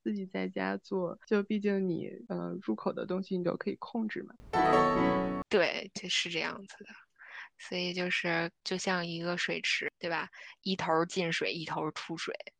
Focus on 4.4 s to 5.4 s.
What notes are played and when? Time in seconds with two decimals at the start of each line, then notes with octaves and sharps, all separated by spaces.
4.53 D#3 F#3 B3 E4 F#4 A4
4.65 D#5
4.73 A4 C#5
4.93 B2 F#3 C#4 E4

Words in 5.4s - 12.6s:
对，就是这样子的。所以就是就像一个水池，对吧？一头进水，一头出水。